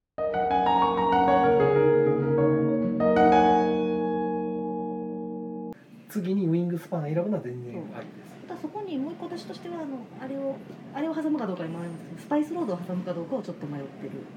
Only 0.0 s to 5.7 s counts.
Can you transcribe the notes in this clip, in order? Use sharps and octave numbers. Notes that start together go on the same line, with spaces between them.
A#4 D#5
F#3 F#5
C#4 G#5
A#3 A#5
A#4 C#6
F#3 A#5
C#4 F#5
A#3 C#5
C#3 A#4
C#3 G#4
D#4 A#4
A#3
C#3 G#4
C#3 A#4
D#4 C#5
A#3
C#5
F#3
A#4 D#5
D#4 F#5
C#5 G#5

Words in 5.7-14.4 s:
次にウィングスパン選ぶのは全然ありです。ただそこにもう一個私としてはあのあれをあれを挟むかどうかに迷いますけどスパイスロードを挟むかどうかをちょっと迷ってる。